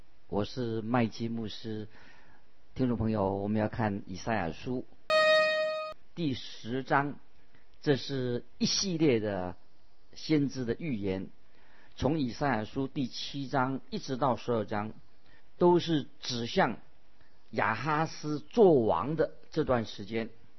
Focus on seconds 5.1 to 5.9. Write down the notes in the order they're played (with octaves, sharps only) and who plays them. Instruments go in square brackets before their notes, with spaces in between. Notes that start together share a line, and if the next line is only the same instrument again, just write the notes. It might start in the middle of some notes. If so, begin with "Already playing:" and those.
Already playing: [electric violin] D#5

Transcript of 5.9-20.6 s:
第十章。这是一系列的先知的预言，从以赛亚书第七章一直到十二章，都是指向亚哈斯做王的这段时间。